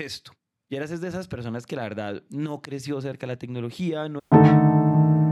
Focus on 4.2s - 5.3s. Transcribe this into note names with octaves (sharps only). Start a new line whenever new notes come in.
D3 D#3 A3 D#4 A4
D#3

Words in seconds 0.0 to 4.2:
esto. Lleras es de esas personas que la verdad no creció cerca de la tecnología, no